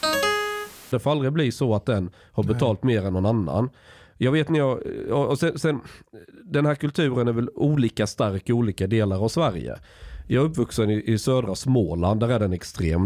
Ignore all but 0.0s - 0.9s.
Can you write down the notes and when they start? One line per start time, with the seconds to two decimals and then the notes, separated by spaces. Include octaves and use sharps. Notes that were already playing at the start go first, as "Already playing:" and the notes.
0.03 D#4
0.13 C#5
0.23 G#4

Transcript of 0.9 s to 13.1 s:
Det får aldrig bli så att den har betalt Nej. mer än någon annan. Jag vet när jag, och sen, sen, den här kulturen är väl olika stark i olika delar av Sverige. Jag är uppvuxen i, i södra Småland, där är den extrem.